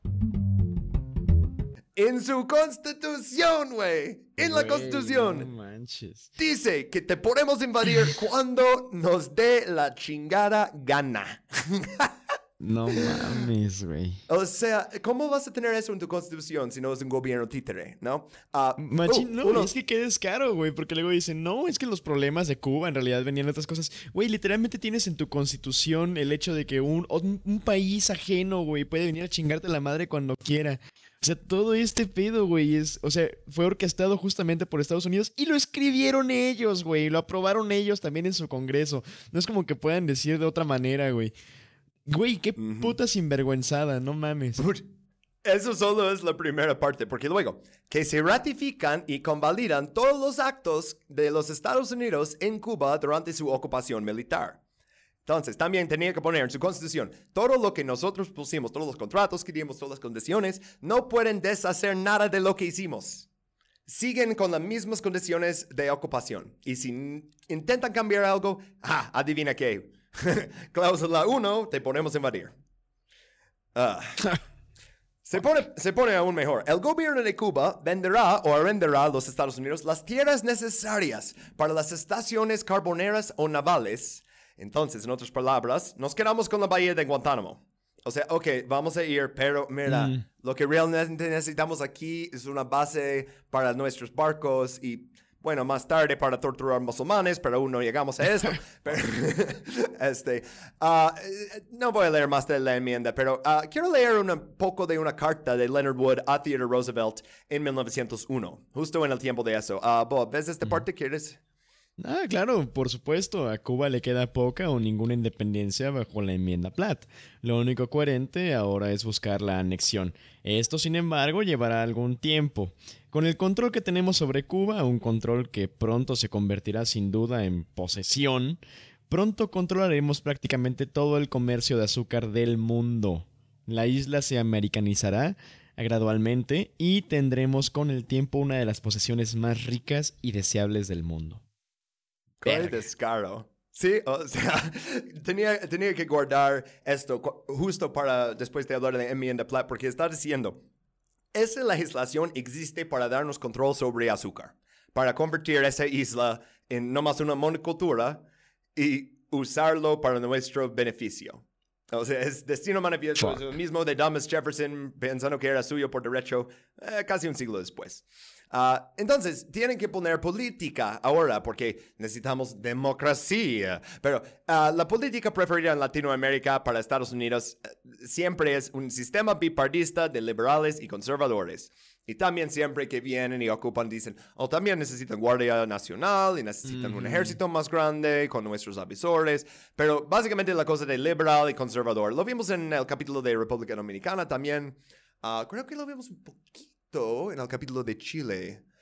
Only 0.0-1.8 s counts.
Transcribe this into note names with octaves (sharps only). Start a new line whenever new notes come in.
G2
A3
G2
F2
F1
C3
F2
E2
C4
C#3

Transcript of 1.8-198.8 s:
En su constitución, güey. En la constitución. No manches. Dice que te podemos invadir cuando nos dé la chingada gana. No mames, güey. O sea, ¿cómo vas a tener eso en tu constitución si no es un gobierno títere, no? Uh, Machín, no, es que quedes caro, güey, porque luego dicen, no, es que los problemas de Cuba en realidad venían de otras cosas. Güey, literalmente tienes en tu constitución el hecho de que un, un país ajeno, güey, puede venir a chingarte la madre cuando quiera. O sea, todo este pedo, güey, es, o sea, fue orquestado justamente por Estados Unidos y lo escribieron ellos, güey, lo aprobaron ellos también en su Congreso. No es como que puedan decir de otra manera, güey. Güey, qué puta sinvergüenzada, no mames. Eso solo es la primera parte, porque luego, que se ratifican y convalidan todos los actos de los Estados Unidos en Cuba durante su ocupación militar. Entonces, también tenía que poner en su constitución todo lo que nosotros pusimos, todos los contratos que dimos, todas las condiciones, no pueden deshacer nada de lo que hicimos. Siguen con las mismas condiciones de ocupación. Y si intentan cambiar algo, ah, adivina qué, Cláusula 1, te ponemos a invadir. Ah. Se pone, se pone aún mejor. El gobierno de Cuba venderá o arrendará a los Estados Unidos las tierras necesarias para las estaciones carboneras o navales. Entonces, en otras palabras, nos quedamos con la bahía de Guantánamo. O sea, ok, vamos a ir, pero mira, mm. lo que realmente necesitamos aquí es una base para nuestros barcos y bueno, más tarde para torturar musulmanes, pero aún no llegamos a esto. este, ah, no voy a leer más de la enmienda, pero ah, quiero leer un poco de una carta de Leonard Wood a Theodore Roosevelt en 1901, justo en el tiempo de eso. Uh, Bob, ¿ves esta parte? ¿Quieres? Ah, claro, por supuesto. A Cuba le queda poca o ninguna independencia bajo la enmienda Platt. Lo único coherente ahora es buscar la anexión. Esto, sin embargo, llevará algún tiempo. Con el control que tenemos sobre Cuba, un control que pronto se convertirá sin duda en posesión, pronto controlaremos prácticamente todo el comercio de azúcar del mundo. La isla se americanizará gradualmente y tendremos con el tiempo una de las posesiones más ricas y deseables del mundo. Qué descaro. Sí, o sea, tenía, tenía que guardar esto justo para después de hablar de enmienda Platt, porque está diciendo, esa legislación existe para darnos control sobre azúcar, para convertir esa isla en no más una monocultura y usarlo para nuestro beneficio. O sea, es destino manifiesto, es lo mismo de Thomas Jefferson pensando que era suyo por derecho eh, casi un siglo después. Ah, entonces, tienen que poner política ahora porque necesitamos democracia. Pero ah, la política preferida en Latinoamérica para Estados Unidos eh, siempre es un sistema bipartista de liberales y conservadores. Y también siempre que vienen y ocupan dicen, oh, también necesitan Guardia Nacional y necesitan un ejército más grande con nuestros avisores. Pero básicamente la cosa de liberal y conservador. Lo vimos en el capítulo de República Dominicana también. Ah, creo que lo vimos un poquito en el capítulo de Chile.